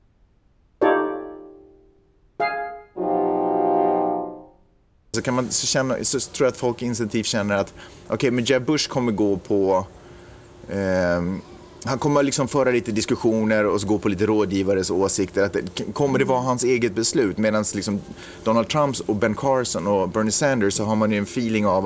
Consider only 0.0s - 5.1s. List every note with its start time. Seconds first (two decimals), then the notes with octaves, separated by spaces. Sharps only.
0.81 D#4 F4 G4 A4 C#5 D5
2.40 G#4 F5
2.98 B2 F3 F#3 D#4 F4 G4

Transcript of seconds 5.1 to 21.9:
så, kan man, så, känna, så tror jag att folk instinktivt känner att okej, okay, men Jeb Bush kommer gå på eh, han kommer liksom föra lite diskussioner och gå på lite rådgivares åsikter. Att, kommer det vara hans eget beslut? Medan liksom Donald Trumps och Ben Carson och Bernie Sanders så har man ju en feeling av